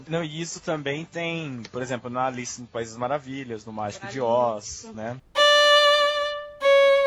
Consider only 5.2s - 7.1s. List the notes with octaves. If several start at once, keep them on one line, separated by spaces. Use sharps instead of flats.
D5
C#5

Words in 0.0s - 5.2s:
Não, e isso também tem, por exemplo, na Alice no País das Maravilhas, no Mágico de Oz, né?